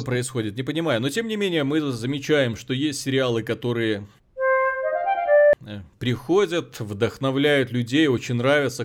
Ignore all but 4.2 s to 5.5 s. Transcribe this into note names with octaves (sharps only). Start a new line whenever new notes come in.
C5
D#5
F5
G5
F5
D5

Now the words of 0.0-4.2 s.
происходит, не понимаю. Но тем не менее, мы замечаем, что есть сериалы, которые